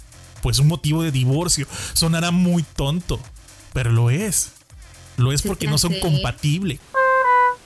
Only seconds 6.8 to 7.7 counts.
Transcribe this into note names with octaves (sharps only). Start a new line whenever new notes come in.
C5
B4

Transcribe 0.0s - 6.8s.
pues un motivo de divorcio. Sonará muy tonto, pero lo es. Lo es porque no son compatibles.